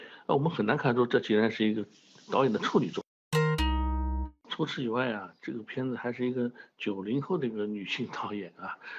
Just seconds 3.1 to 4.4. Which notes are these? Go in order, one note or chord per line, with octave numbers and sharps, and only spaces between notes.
D#3 A#4 C5
C2 D#4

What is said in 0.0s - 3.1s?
那我们很难看出，这竟然是一个导演的处女作。